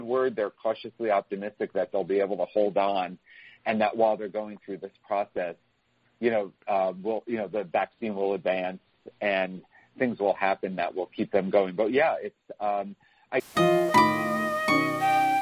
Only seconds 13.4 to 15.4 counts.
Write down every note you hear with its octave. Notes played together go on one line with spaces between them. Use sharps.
E3 F3 F4 D#5
A2 D#3 F4 D#5 B5 D6
B2 D#3 C#4 C#6
G5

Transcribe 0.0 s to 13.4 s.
word. They're cautiously optimistic that they'll be able to hold on and that while they're going through this process you know uh, will you know the vaccine will advance and things will happen that will keep them going but yeah it's um, I